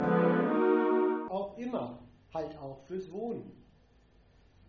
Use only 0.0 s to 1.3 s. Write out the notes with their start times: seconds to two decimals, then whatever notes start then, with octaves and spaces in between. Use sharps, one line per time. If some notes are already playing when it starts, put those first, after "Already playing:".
Already playing: D3 F3 G#3 B3
0.48 A#3 D#4 F#4 A#4